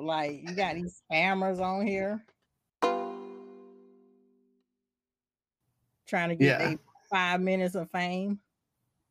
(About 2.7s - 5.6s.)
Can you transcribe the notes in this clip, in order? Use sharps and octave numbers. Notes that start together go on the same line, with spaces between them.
G3 B3 F4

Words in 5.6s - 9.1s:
trying to get Yeah. five minutes of fame.